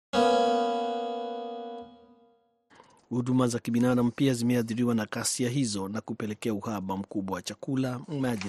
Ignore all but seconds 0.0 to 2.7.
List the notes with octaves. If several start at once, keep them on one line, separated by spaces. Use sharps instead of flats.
A#3 B3 C#4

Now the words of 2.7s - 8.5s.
Huduma za kibinadamu pia zimeathiriwa na ghasia hizo na kupelekea uhaba mkubwa wa chakula, maji